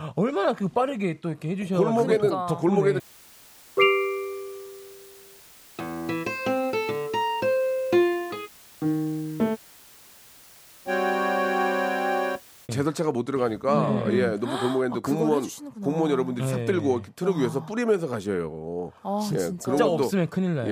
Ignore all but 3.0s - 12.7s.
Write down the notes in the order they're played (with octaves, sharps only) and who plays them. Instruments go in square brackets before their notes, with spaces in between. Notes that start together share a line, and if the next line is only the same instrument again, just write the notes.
[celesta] G4 B4 D6 C7 D7 F7
[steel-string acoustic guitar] E2
E3
C5
C4
A4
D3
A#5
C5
F4
G#4
[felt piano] D#3
A3
[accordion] G3 C4 F#4 C#5 G5